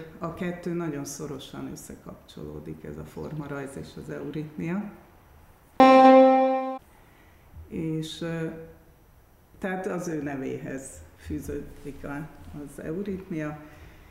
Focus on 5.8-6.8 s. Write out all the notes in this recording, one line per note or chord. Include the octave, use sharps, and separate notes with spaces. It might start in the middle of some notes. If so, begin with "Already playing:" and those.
Already playing: C4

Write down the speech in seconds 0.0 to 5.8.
a kettő nagyon szorosan összekapcsolódik, ez a formarajz és az euritmia.